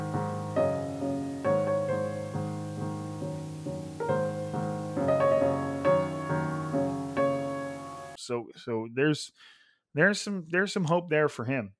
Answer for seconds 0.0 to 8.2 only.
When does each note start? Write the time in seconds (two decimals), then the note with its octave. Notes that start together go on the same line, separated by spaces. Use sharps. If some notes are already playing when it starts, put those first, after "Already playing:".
Already playing: G#2 D#3
0.13 G#2 D#3
0.56 F#2 C#3 D#5
1.01 F#2 C#3
1.45 G#2 D#3 C#5
1.67 C#5
1.89 G#2 D#3 C5
2.34 G#2 D#3
2.77 G#2 D#3
3.21 F#2 D#3
3.65 F#2 D#3
4.00 A#4
4.08 G#2 D#3 C5
4.53 G#2 D#3
4.96 F#2 C#3
5.08 D#5
5.20 C#5
5.31 D#5
5.41 F#2 C#3
5.85 F#2 D#3 C#5
6.29 F#2 D#3
6.73 F#2 C#3
7.17 C#3 C#5